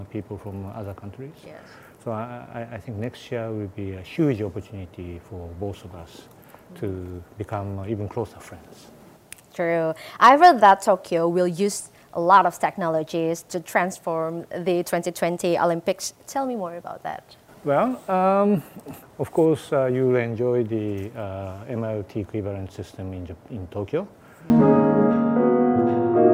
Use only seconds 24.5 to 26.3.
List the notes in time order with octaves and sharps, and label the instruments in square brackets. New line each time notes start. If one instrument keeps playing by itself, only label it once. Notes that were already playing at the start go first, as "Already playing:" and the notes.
Already playing: [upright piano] D#3 [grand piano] A#3
[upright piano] G#3 C#4 G#4
G#3
B3 F#4
A#2
A#3 D#4 F#4